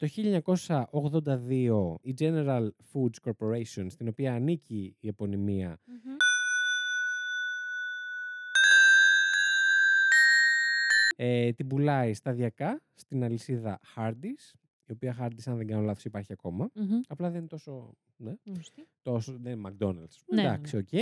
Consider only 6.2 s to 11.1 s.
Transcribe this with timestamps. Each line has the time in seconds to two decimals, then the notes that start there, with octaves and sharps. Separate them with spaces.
6.21 F#6
8.55 G6
8.64 G#6
8.71 G6
9.34 G#6
10.12 A#6
10.90 A6